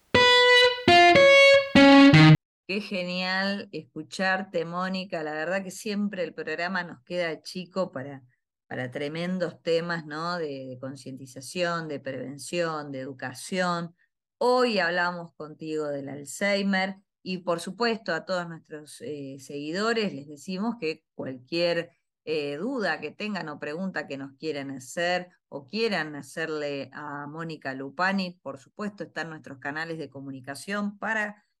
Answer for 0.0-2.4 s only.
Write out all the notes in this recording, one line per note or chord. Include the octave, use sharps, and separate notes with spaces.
B4
F4
C#5
C#4
D#3